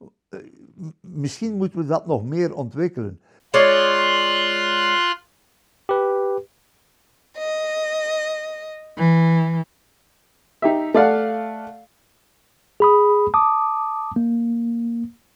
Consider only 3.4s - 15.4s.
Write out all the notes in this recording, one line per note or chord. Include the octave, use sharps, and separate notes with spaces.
G#3 F4 C#5 D5 C6 F#6
G4 B4
D#5
E3
D#4 G4 E5
A3 D5 F5 F#5
G#4 B5 D#6
A5 D6 D#6
A#3